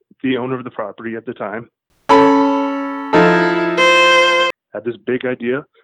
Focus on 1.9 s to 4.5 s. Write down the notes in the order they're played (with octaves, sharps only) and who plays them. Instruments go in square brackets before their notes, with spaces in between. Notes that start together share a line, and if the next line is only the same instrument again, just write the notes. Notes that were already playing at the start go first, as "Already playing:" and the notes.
[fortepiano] C#4 A4 B5
[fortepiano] F3 D#4 A4 [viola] E4
[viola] C5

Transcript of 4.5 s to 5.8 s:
had this big idea,